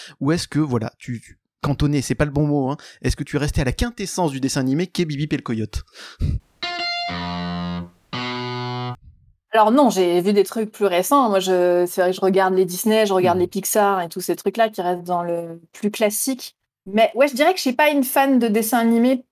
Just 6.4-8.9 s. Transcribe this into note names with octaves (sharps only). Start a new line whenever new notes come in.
F4
F5
F2
B2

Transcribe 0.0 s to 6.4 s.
ou est-ce que, voilà, tu, cantonné, c'est pas le bon mot, hein, est-ce que tu es resté à la quintessence du dessin animé qu'est Bibi et le Coyote